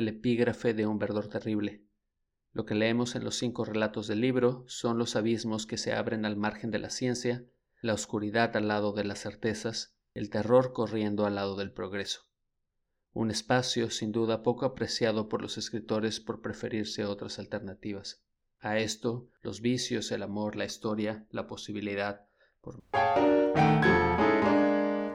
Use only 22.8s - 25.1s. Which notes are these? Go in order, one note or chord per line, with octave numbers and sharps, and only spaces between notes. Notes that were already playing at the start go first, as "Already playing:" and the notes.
G#4 C#5 F5 G5 A5
D4 F#4 A#4 D5
A#1 D#3 A3 F#5 G5
E1 F3 A4 G#6
G#3 C#4 D#4 E4 G#4 A4
G#3 A#3 D4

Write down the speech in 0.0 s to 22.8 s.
el epígrafe de un verdor terrible. Lo que leemos en los cinco relatos del libro son los abismos que se abren al margen de la ciencia la oscuridad al lado de las certezas, el terror corriendo al lado del progreso. Un espacio sin duda poco apreciado por los escritores por preferirse a otras alternativas. A esto, los vicios, el amor, la historia, la posibilidad, por